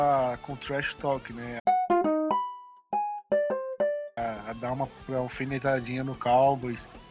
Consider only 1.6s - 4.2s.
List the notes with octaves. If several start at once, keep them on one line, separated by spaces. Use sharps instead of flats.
F#5
F4
D#4
B5
G#5
D5
C5
D5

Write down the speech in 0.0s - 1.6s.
a com trash talk, né?